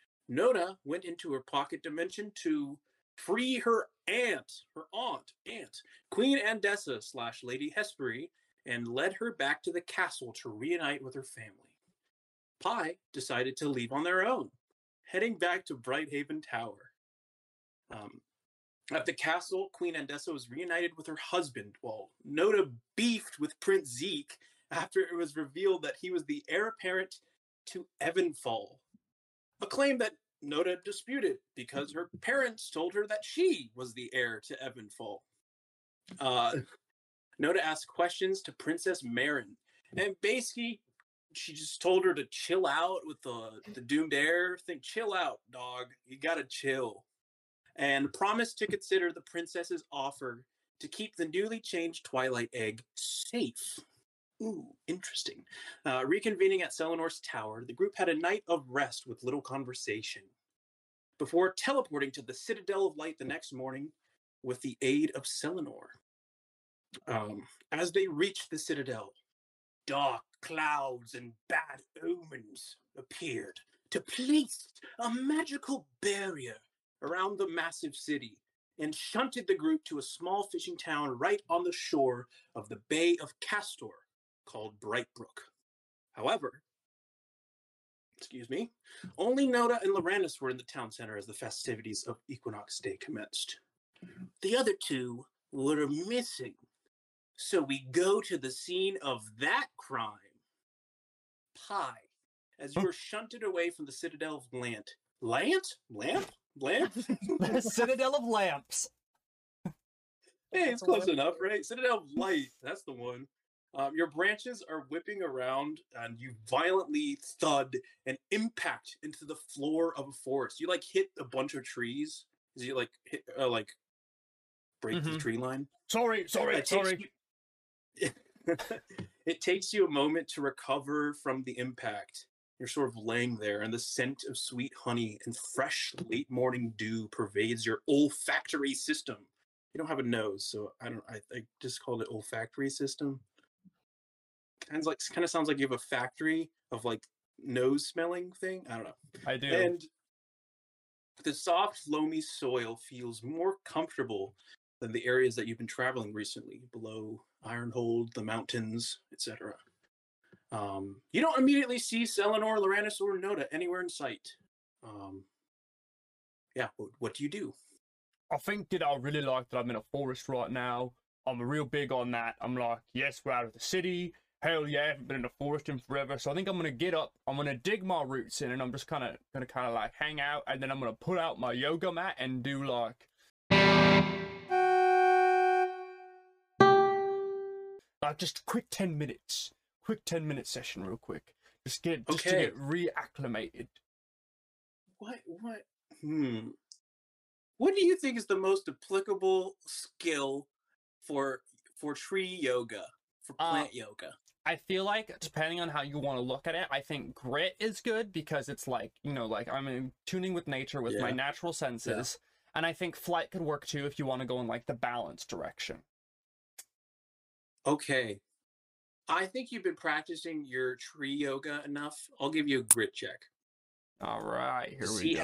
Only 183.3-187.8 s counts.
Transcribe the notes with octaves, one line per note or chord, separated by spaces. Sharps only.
E2 G3
F#4 G5
G4